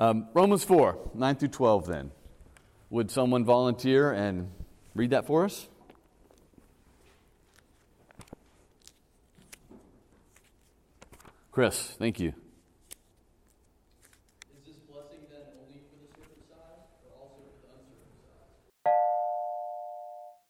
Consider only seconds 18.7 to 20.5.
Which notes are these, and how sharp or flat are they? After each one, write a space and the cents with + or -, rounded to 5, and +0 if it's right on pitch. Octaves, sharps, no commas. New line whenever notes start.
D5 +40 F5 +30 A5 +0